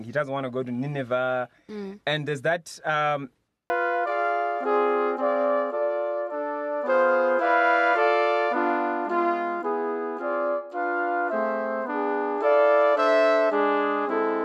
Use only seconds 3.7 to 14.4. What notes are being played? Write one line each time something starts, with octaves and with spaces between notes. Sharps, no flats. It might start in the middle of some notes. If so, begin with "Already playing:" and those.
Already playing: F4 B4 F5
F4 G#4 D5 F5
C4 F4 G#4 D5
C4 G#4 D5 F5
F4 A4 D5
D4 A4 D5
B3 F4 G#4 C5 F5
E4 B4 D5 F5
F4 A4 D5 F5
B3 D4 F4
G#3 B3 F4
B3 E4 G#4
C4 F4 G#4 D5
D4 F4 B4 F5
A3 C4 G#4 C5 E5
B3 D4 G#4
E4 A4 D5 F5
D4 A4 C5 E5
G#3 D4 G#4
G#3 C4 E4 A4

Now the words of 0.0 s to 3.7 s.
He doesn't want to go to Nineveh. And there's that um,